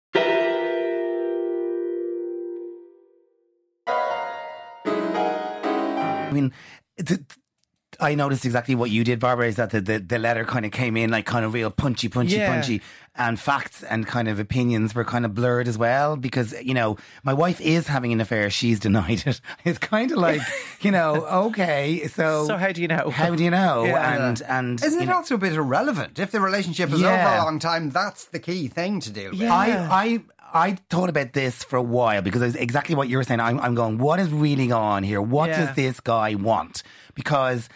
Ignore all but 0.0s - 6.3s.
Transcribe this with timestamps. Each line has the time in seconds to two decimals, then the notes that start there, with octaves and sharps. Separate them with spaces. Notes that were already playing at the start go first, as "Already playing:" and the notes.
0.15 F4 G4 A#4 B4 E5
3.87 B4 C#5 D#5 F5 F#5 B5
4.10 F5 A#5
4.85 F#3 G#3 D#4 E4
5.14 G#4 A#4 D#5 F#5 G#5
5.63 G#3 C#4 D#4 E4 G4 F#5
5.97 G#1 G5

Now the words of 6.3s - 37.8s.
mean, th- I noticed exactly what you did, Barbara, is that the, the, the letter kind of came in like kind of real punchy, punchy, Yeah. punchy. And facts and kind of opinions were kind of blurred as well because, you know, my wife is having an affair. She's denied it. It's kind of like, you know, okay, so. So how do you know? How do you know? Yeah. And, and. Isn't it know, also a bit irrelevant? If the relationship is Yeah. over a long time, that's the key thing to deal with. Yeah. I, I, I thought about this for a while because it's exactly what you were saying. I'm, I'm going, what is really going on here? What Yeah. does this guy want? Because